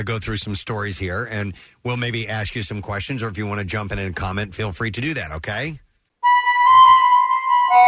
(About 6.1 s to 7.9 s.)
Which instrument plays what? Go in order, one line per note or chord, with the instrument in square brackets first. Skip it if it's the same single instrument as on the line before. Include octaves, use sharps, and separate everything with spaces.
[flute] B5
B5
C6
B5
C6
B5
F#5